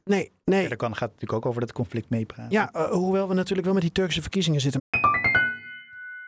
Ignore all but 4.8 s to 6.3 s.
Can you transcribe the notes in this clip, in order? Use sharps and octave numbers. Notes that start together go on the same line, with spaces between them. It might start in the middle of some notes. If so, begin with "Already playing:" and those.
D#7
D6
B6
C7
F#6